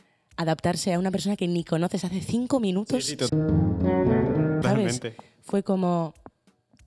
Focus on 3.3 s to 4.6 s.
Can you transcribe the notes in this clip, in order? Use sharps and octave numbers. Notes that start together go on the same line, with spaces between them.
D#3
F2 G#2
F#2 F#3
C#2 B2 G3 A3
G2 C3
D#3